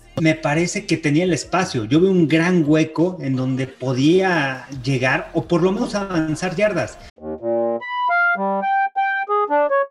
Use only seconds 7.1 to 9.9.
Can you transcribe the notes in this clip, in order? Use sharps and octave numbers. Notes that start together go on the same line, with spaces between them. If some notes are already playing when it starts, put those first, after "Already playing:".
D#2
A#2
B5
F5
G3
G5
G5
G#4
D4
C#5